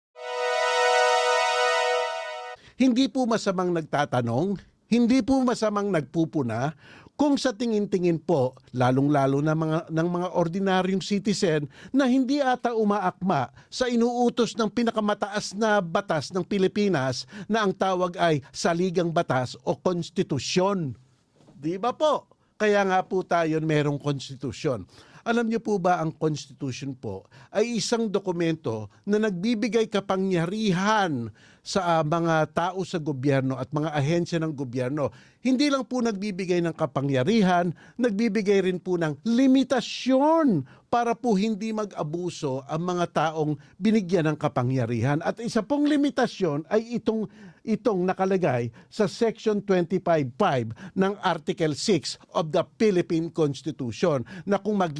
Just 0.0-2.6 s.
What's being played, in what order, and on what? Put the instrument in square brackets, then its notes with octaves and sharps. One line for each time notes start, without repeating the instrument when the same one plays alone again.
[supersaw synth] B4 D#5 E5 F#5 A#5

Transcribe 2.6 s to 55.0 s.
hindi po masamang nagtatanong, hindi po masamang nagpupuna kung sa tingin-tingin po, lalong-lalo na mga, ng mga ordinaryong citizen na hindi ata umaakma sa inuutos ng pinakamataas na batas ng Pilipinas na ang tawag ay saligang batas o konstitusyon. Di ba po? Kaya nga po tayo merong konstitusyon. Alam niyo po ba ang Constitution po ay isang dokumento na nagbibigay kapangyarihan sa uh, mga tao sa gobyerno at mga ahensya ng gobyerno. Hindi lang po nagbibigay ng kapangyarihan, nagbibigay rin po ng limitasyon para po hindi mag-abuso ang mga taong binigyan ng kapangyarihan. At isa pong limitasyon ay itong itong nakalagay sa Section 25.5 ng Article 6 of the Philippine Constitution na kung